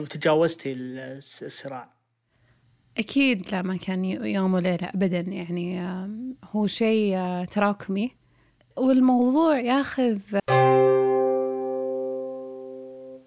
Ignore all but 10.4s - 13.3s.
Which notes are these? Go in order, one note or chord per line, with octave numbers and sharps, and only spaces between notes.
C3 G4 C5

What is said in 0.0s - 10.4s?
وتجاوزتي الصراع. أكيد لا ما كان يوم وليلة أبدا. يعني هو شيء تراكمي. والموضوع ياخذ